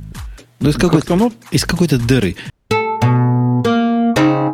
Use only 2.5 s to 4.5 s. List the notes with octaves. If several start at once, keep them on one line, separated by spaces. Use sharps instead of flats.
A4
B2
A#3
C#3 C4 D#4